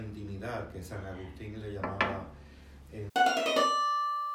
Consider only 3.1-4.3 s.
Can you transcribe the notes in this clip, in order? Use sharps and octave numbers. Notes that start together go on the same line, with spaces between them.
F#5
F5
E5
D#5
D5